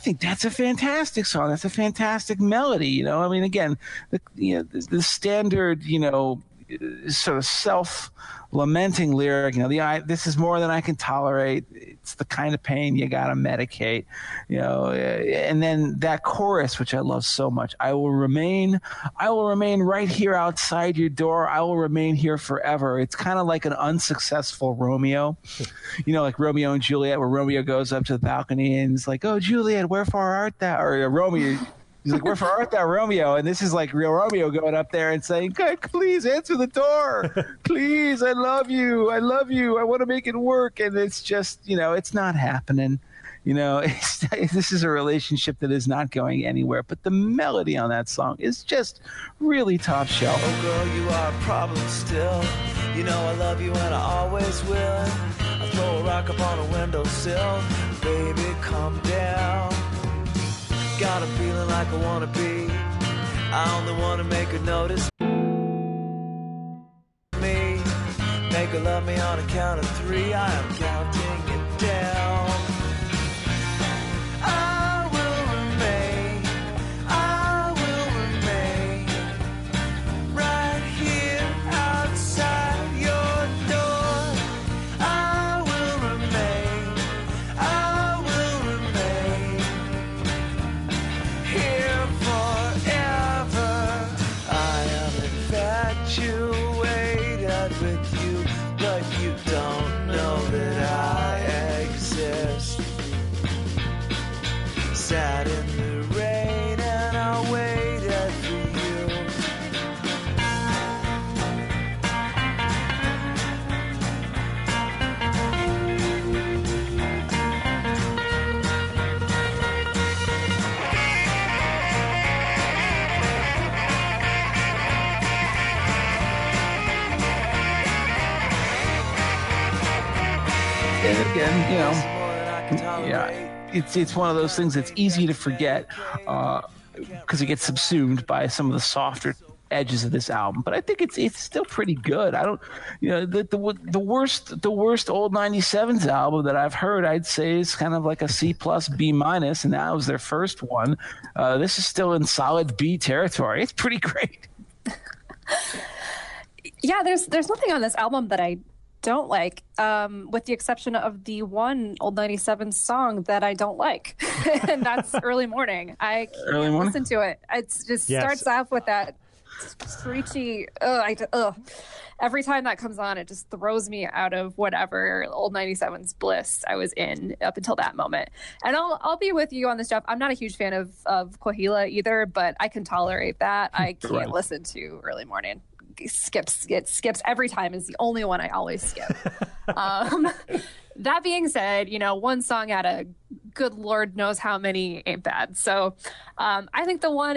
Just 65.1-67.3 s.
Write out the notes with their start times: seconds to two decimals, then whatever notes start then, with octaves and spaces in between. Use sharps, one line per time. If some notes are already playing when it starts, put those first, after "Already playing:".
65.20 E3 A3 B3 F4 A4 A5